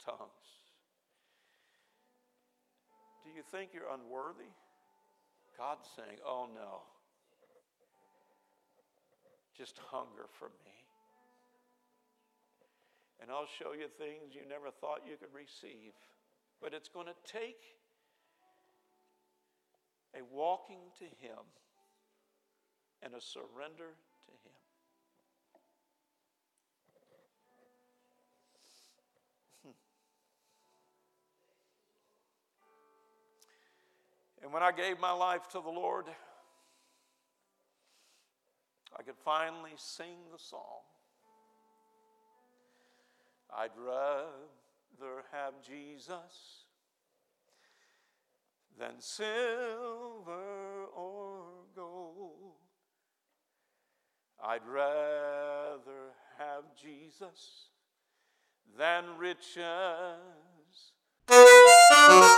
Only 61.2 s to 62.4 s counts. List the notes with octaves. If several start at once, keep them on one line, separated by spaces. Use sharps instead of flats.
B3
B4
F5
D4
F#3
A#4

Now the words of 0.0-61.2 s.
tongues. Do you think you're unworthy? God's saying, Oh no. Just hunger for me. And I'll show you things you never thought you could receive. But it's going to take a walking to Him and a surrender to Him. Hmm. And when I gave my life to the Lord, I could finally sing the song. I'd rather rather have Jesus than silver or gold. I'd rather have Jesus than riches